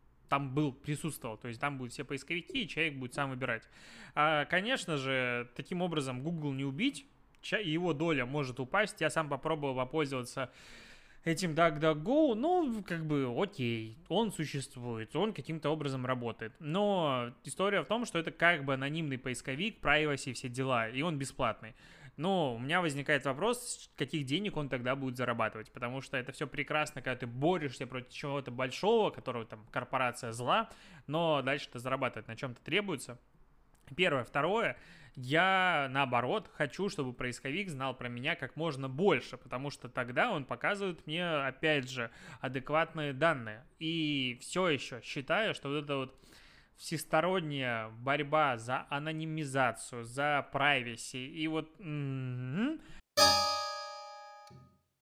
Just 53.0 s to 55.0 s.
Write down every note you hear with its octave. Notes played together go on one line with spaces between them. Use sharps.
D5 D#5 G#5 A#5 D#6